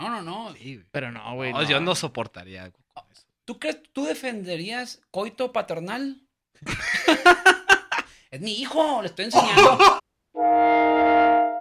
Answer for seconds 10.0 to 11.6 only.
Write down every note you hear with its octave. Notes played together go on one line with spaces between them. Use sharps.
D#4 G#4 A#4 E5 F5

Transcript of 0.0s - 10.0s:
No, no, no. Sí. Pero no, güey. No, Yo no soportaría algo con eso. ¿Tú crees, tú defenderías coito paternal? es mi hijo, le estoy enseñando